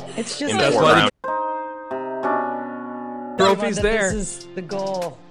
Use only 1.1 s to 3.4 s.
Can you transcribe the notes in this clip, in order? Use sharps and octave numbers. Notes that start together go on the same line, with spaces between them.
D#4 C5
C3
B2 C#4 D4